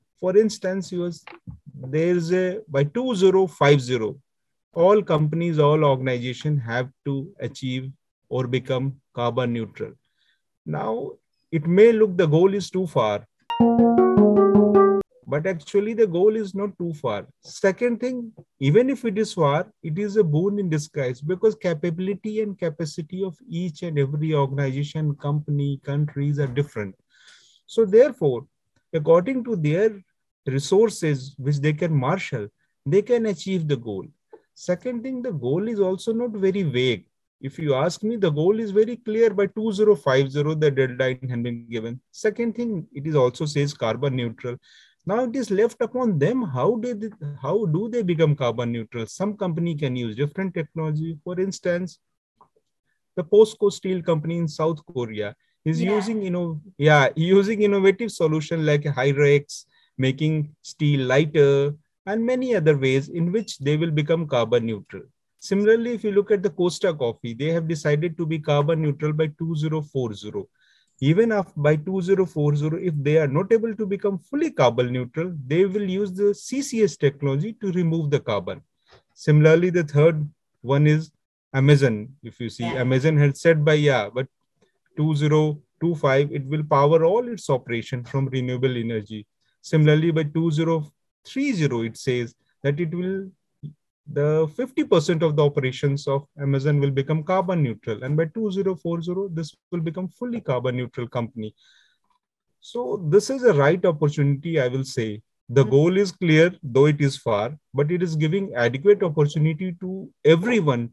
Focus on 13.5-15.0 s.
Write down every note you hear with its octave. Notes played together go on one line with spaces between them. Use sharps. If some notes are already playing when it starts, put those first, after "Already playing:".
Already playing: A#5
A#3
A#3
F#4
G#3
G4
G#3
G4